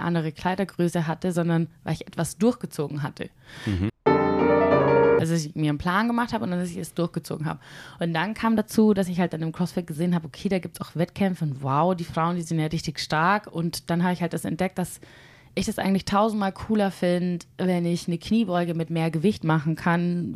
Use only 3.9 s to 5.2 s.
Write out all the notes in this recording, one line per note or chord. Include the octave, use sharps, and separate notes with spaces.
F2 D3 G3 A4
F2 D3 G3 A#4
D5
E5
C#2 C#3 G3 D5
C#5
A#4
C#5
A#4